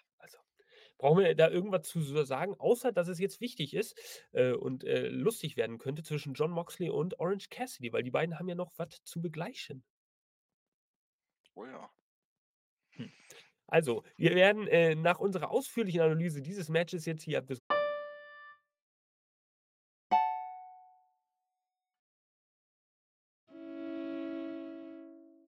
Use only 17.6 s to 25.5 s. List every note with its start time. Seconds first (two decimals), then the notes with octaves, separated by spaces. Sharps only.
17.70 D5
20.11 F#5 A5
23.53 C#4 E4